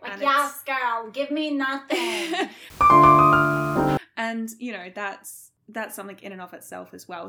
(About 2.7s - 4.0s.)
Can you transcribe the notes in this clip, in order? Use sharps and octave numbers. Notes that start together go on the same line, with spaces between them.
D6
D3 A3 D4 F4 C6
D6
D#6
F6
D3 G3 C4 D#4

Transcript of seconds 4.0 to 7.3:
and you know that's that's something in and of itself as well.